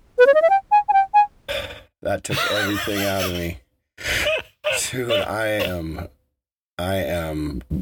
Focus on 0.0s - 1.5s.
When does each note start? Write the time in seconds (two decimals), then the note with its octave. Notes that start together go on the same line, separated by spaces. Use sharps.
0.19 B4
0.27 C#5
0.34 D#5
0.42 E5
0.50 G5
0.72 G#5
0.89 G#5
0.93 G5
1.14 G#5